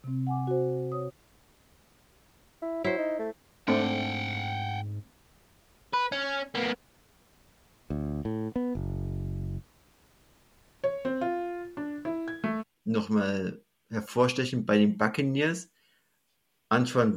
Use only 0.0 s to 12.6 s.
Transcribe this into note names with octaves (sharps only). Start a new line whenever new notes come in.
C3 C4
F#5 G#5 D6
F#4 C5
C#5 D#6
E4
F#3 E4 C5
D#4
A3
G#2 A3 C4 D4 F#5 G5
B4
C#4
A#3 B3
D2
A2
B3
F#1
C#5
C4
F4
D4
E4
G#6
A3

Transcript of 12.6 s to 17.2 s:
nochmal hervorstechen bei den Buccaneers. Antoine